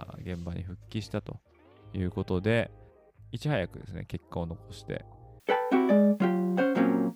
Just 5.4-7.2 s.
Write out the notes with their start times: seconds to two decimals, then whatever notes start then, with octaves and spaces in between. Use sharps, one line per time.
5.49 A4 B4 G5 A5
5.71 C4 E4 F#4 G4
5.89 G#3 D5
6.20 F#3 F4 G4
6.57 C#4 C5 F#5
6.75 A#2 F3 F#3 A#3 C4 C#4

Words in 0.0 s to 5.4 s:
現場に復帰したということで、いち早くですね、結果を残して、